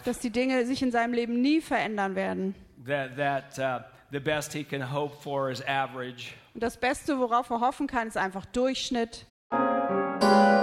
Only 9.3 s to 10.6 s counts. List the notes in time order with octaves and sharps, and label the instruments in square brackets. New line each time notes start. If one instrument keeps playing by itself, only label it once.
[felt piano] A#3 C4 C#4 [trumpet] G#4
[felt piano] G3 C#4 [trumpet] C#5
[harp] G#3 [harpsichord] F4 G4 D5 [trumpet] B4 [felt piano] C#5